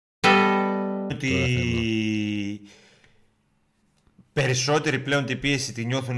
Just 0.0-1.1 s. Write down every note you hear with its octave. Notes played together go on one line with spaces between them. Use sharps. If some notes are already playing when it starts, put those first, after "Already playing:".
G3 B3 A4 D#5 E5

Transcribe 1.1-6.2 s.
ότι περισσότεροι πλέον την πίεση τη νιώθουν